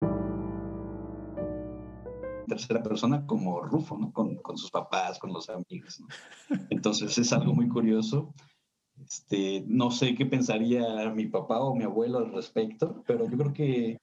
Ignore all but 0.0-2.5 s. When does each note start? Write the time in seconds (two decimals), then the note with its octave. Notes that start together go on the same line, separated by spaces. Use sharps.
0.02 B1 A2 E3 G3 D5
1.37 B1 A2 F#3 D5
2.06 B4
2.23 C5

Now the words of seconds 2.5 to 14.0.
tercera persona como Rufo, ¿no? con, con sus papás, con los amigos. Entonces es algo muy curioso. Este, no sé qué pensaría mi papá o mi abuelo al respecto, pero yo creo que